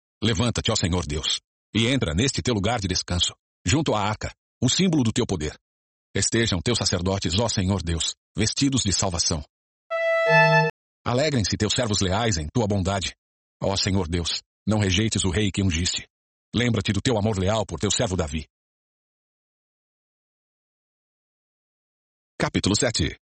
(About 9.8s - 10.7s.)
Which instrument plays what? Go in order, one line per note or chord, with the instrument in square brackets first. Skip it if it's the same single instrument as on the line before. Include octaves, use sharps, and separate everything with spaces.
[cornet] E5
[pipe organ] D#3 [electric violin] A5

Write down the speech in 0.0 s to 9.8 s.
levanta-te, ó Senhor Deus, e entra neste teu lugar de descanso, junto à arca, o símbolo do teu poder. Estejam teus sacerdotes, ó Senhor Deus, vestidos de salvação.